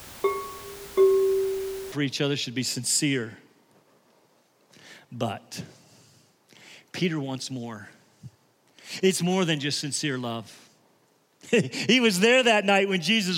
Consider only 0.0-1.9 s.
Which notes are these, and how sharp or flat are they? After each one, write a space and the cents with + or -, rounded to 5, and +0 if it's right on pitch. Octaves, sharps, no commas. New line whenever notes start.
G4 +35
G4 -30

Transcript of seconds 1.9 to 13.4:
for each other should be sincere. But Peter wants more. It's more than just sincere love. he was there that night when Jesus